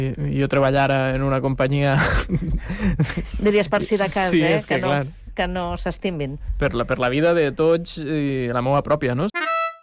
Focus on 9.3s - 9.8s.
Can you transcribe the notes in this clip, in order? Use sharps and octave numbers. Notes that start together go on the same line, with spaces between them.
F4
D#4
E5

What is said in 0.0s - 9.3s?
jo treballara en una companyia Diries per si de cas, Sí, eh? és que no, clar. que no s'estimin. per la, per la vida de tots i la meva pròpia, no?